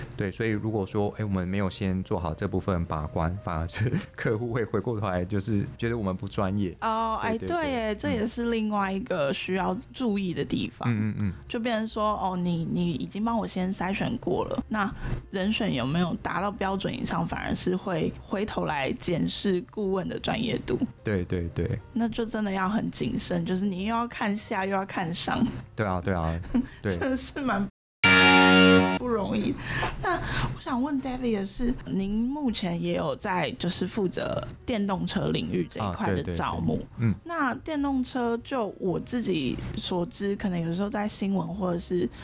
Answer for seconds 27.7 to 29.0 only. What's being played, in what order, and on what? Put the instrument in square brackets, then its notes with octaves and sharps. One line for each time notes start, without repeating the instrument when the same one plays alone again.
[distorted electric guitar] F#2 [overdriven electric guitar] A#4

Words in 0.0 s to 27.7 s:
对，所以如果说，哎、欸，我们没有先做好这部分把关，反而是 客户会回过头来，就是觉得我们不专业。哦，哎，对，哎，这也是另外一个需要注意的地方。嗯嗯嗯，就变成说，哦，你你已经帮我先筛选过了，那人选有没有达到标准以上，反而是会回头来检视顾问的专业度。对对对，那就真的要很谨慎，就是你又要看下又要看上。对啊对啊，对， 真的是蛮。